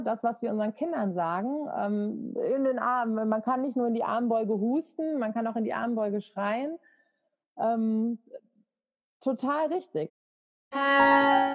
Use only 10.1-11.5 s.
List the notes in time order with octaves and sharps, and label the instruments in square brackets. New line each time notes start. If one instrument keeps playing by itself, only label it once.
[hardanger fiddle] C#4
[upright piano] A#5
A5
G#5
G5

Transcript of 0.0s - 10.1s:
Das, was wir unseren Kindern sagen, ähm, in den Armen, man kann nicht nur in die Armbeuge husten, man kann auch in die Armbeuge schreien. Ähm, total richtig.